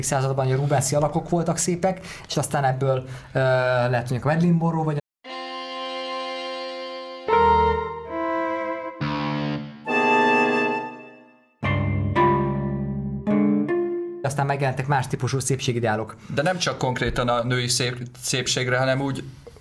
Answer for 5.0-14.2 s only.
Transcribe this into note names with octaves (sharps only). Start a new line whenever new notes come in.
C4 F4
D#2 G3 A4 A#4 A#5 C6
E4 C5
D2
C3 D#3 A#3 B3 G#4 A5
C#2 G2 D5 C6
C#2 G3 F4 B5
D3 G#3
F4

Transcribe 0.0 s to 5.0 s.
században a Rubenszi alakok voltak szépek, és aztán ebből uh, lehet mondjuk a Madeline vagy